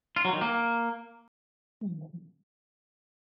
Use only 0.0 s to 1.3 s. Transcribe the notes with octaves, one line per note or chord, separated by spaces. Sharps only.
F4
F#3
D#3
A#3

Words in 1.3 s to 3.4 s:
Mmh